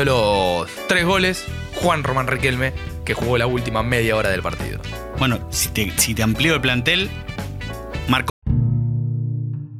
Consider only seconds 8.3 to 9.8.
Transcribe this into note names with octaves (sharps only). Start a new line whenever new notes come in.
A#2 D3